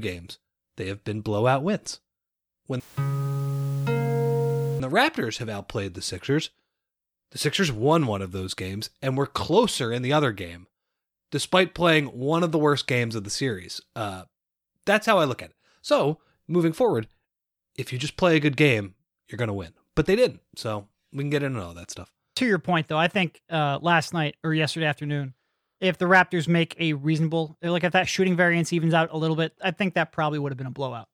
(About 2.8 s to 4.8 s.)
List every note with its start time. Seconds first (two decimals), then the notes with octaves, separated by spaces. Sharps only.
2.97 C#3
3.87 A#3